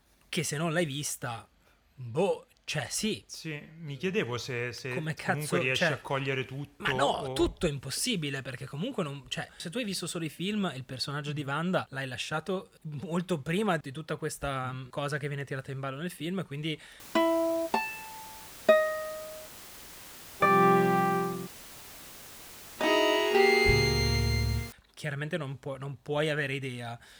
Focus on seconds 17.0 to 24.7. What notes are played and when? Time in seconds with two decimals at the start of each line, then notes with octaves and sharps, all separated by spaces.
17.15 E4
17.74 A5
18.69 D#5
20.42 C3 F3 G3 G4 D5
22.81 D#4 E4 F#4 G#4 D#5 A#5
23.34 A#3 G4 C7
23.65 C#2 A2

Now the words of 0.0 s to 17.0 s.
che se non l'hai vista, boh, cioè, sì. Sì, mi chiedevo se, se Come cazzo, riesci cioè, a cogliere tutto. Ma no, o... tutto è impossibile perché comunque non... Cioè, se tu hai visto solo i film, il personaggio di Wanda l'hai lasciato molto prima di tutta questa mm, cosa che viene tirata in ballo nel film, quindi